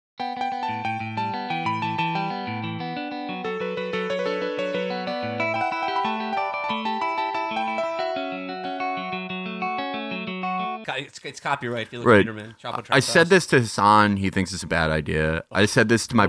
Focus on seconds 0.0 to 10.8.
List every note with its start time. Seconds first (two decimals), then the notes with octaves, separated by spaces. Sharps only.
0.20 B3 G5
0.37 B3 G5
0.52 B3
0.63 A5
0.69 A2
0.85 A2 G5
1.00 A2
1.17 G3 A5
1.34 B3
1.50 E3 G5
1.65 A2 B5
1.82 E3 A5
1.98 E3 A5
2.15 G3 G5
2.30 B3
2.47 A2
2.64 E3
2.80 B3
2.97 D4
3.12 B3
3.29 F#3
3.44 F#3 A4
3.60 F#3 B4
3.77 F#3 B4
3.93 F#3 A4
4.10 F#3 C#5
4.19 B4
4.26 D4 A4
4.42 D4 B4
4.58 F#3 C#5
4.74 F#3 B4
4.90 B3
5.07 B3 D5
5.23 A2
5.40 E4 E5
5.54 E4 G5
5.61 F#5
5.72 E4
5.83 G5
5.88 G4
5.96 B5
6.04 A3 A5
6.20 G4
6.33 G5
6.37 D5 A5
6.54 D5
6.64 A5
6.69 A3 B5
6.85 G4 A5
7.01 E4 B5
7.18 G4 A5
7.34 E4 A5
7.51 A3
7.56 G5
7.68 E4
7.78 E5
7.83 E4
7.99 F#4 E5
8.16 C#4
8.32 F#3
8.49 F#4
8.64 C#4 F#5
8.80 F#4
8.97 F#3
9.13 F#3
9.30 F#3
9.46 A3
9.62 F#4
9.78 C#4
9.94 A3
10.11 F#3
10.27 F#3
10.43 F#4
10.59 A3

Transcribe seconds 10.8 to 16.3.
co- it's, it's copyright Felix Right. Biederman, Chapo I said this to Hassan. He thinks it's a bad idea. I said this to my oh.